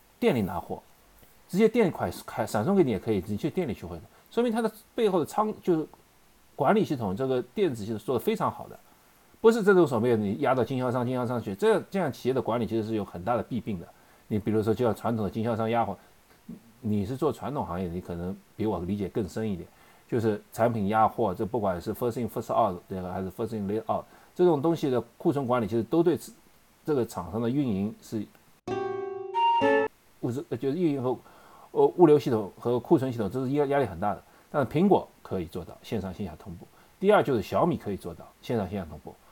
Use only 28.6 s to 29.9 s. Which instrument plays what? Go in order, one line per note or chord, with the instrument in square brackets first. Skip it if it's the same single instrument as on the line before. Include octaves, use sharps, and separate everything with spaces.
[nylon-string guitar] F#4 G4
[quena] A#5
[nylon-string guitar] C#4 [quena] A4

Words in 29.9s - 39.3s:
物质，就是运营和呃物流系统和库存系统，这是压压力很大的。但是苹果可以做到线上线下同步。第二就是小米可以做到线上线下同步。